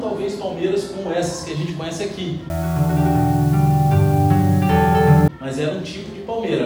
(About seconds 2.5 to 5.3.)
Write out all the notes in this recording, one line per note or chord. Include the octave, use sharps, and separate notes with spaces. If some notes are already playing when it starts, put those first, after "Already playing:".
Already playing: E2 E4
F#4
D3
F#4
G4
F#4
B2
G3
G2 G4
F#3
G4
E2 A4
A4
D3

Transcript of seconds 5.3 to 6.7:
mas era um tipo de palmeira,